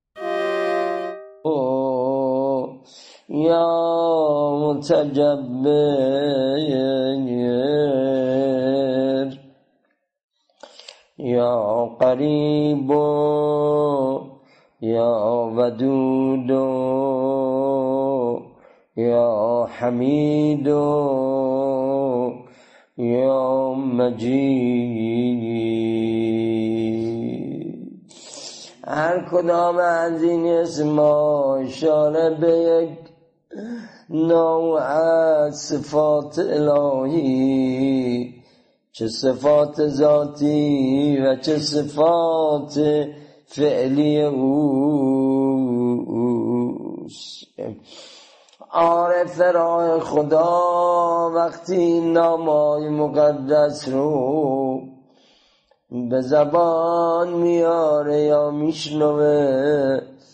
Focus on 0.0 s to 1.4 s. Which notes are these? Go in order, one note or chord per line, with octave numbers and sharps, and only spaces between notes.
F#3 F4 G4 D#5